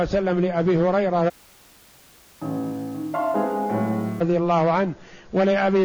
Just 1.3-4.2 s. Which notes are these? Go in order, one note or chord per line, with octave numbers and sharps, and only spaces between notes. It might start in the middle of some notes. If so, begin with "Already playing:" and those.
A1
D#3
E5 F5 A5 C6
G#3 C4 G#4 B4
A2 F#3